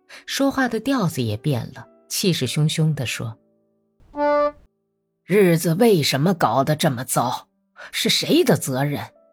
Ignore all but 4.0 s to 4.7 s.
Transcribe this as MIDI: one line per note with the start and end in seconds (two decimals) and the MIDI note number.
4.16 4.47 62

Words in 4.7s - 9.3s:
：“日子为什么搞得这么糟？是谁的责任？